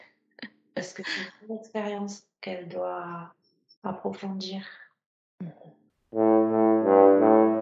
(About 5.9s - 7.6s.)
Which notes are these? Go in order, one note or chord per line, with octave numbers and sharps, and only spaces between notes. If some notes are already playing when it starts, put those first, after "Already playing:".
A2
A2
G2
A2